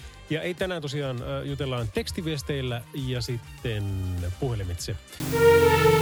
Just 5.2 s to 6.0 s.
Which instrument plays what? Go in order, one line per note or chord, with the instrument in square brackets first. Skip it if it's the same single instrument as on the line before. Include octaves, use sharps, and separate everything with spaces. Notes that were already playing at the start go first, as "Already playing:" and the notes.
Already playing: [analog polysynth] F2 C3 D#3
[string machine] A#4
A4